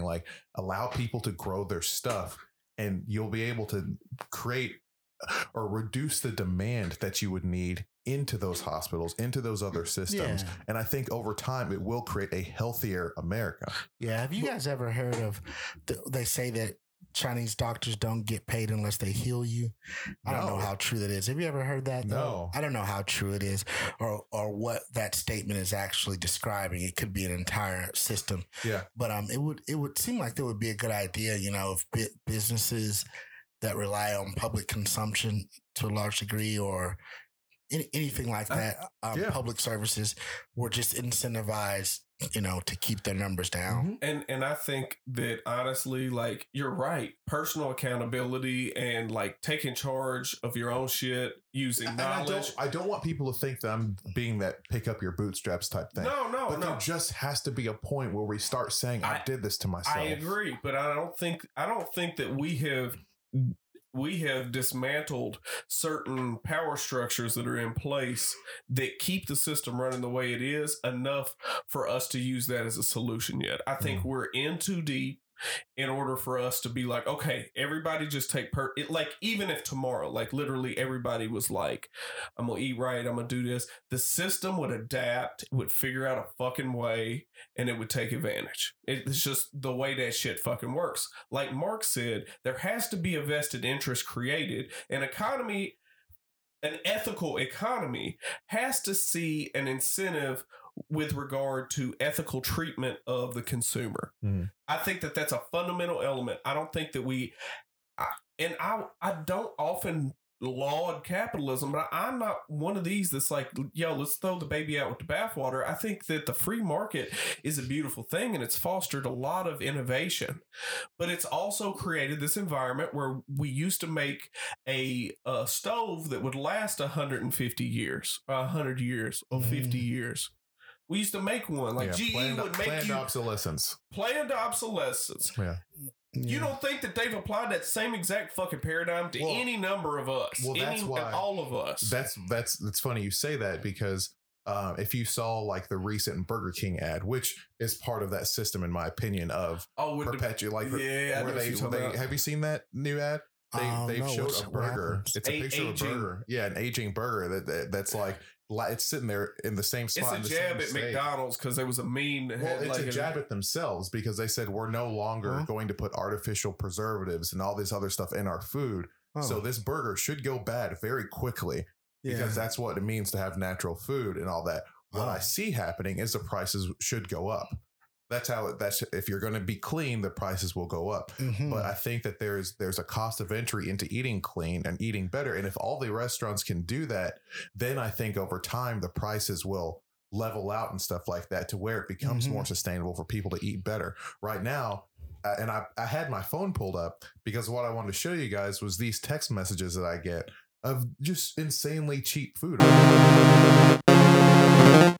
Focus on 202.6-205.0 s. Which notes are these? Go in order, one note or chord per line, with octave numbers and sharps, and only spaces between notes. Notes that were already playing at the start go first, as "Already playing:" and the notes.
Already playing: C3 D#3
C#3 F3
C3
C#3
D#3
F3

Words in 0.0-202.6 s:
Like allow people to grow their stuff, and you'll be able to create or reduce the demand that you would need into those hospitals, into those other systems. Yeah. And I think over time it will create a healthier America. Yeah. Have you guys ever heard of? The, they say that Chinese doctors don't get paid unless they heal you. I don't No. know how true that is. Have you ever heard that? No. I don't know how true it is, or or what that statement is actually describing. It could be an entire system. Yeah. but um, it would it would seem like that would be a good idea. You know, if bu- businesses that rely on public consumption to a large degree, or any, anything like I- that, um, Yeah. public services were just incentivized, you know, to keep their numbers down. And and I think that honestly, like you're right. Personal accountability and like taking charge of your own shit using And I knowledge. don't, I don't want people to think that I'm being that pick up your bootstraps type thing. No, no, but no. there just has to be a point where we start saying, I, I- did this to myself. I agree, but I don't think I don't think that we have we have dismantled certain power structures that are in place that keep the system running the way it is enough for us to use that as a solution yet. I think mm-hmm. we're in too deep in order for us to be like, okay, everybody just take per it, like even if tomorrow, like literally everybody was like, I'm gonna eat right, I'm gonna do this, the system would adapt, would figure out a fucking way, and it would take advantage. It's just the way that shit fucking works. Like Mark said, there has to be a vested interest created. An economy, an ethical economy has to see an incentive with regard to ethical treatment of the consumer. Mhm. I think that that's a fundamental element. I don't think that we, I, and I, I don't often laud capitalism, but I'm not one of these that's like, yo, let's throw the baby out with the bathwater. I think that the free market is a beautiful thing and it's fostered a lot of innovation, but it's also created this environment where we used to make a, a stove that would last 150 years, 100 years, or 50 years. We used to make one like Yeah, GE planned, would make planned you obsolescence. planned obsolescence. Yeah. You don't think that they've applied that same exact fucking paradigm to Well- any number of us? well, that's any, why- all of us. That's that's that's funny you say that because uh, if you saw like the recent Burger King ad, which is part of that system, in my opinion, of oh, with the, perpetuate like yeah, I where they, they have you seen that new ad? They Um, they've no, showed a burger. It's a A- picture aging. of a burger. Yeah, an aging burger that, that that's like li- it's sitting there in the same it's spot. in a the jab at state. McDonald's because there was a meme that Well, had it's like a jab at themselves because they said we're no longer Huh? going to put artificial preservatives and all this other stuff in our food. Oh, So this burger should go bad very quickly because that's what it means to have natural food and all that. What Wow. I see happening is the prices should go up. That's how it, that's if you're going to be clean, the prices will go up. Mhm. But I think that there's there's a cost of entry into eating clean and eating better. And if all the restaurants can do that, then I think over time the prices will level out and stuff like that to where it becomes Mhm. more sustainable for people to eat better. Right now, uh, and I, I had my phone pulled up because what I wanted to show you guys was these text messages that I get of just insanely cheap food.